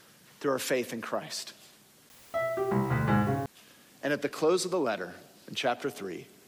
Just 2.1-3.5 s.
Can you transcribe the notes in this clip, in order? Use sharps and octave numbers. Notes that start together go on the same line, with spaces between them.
E5
G4
C2
D2
G#2
C#3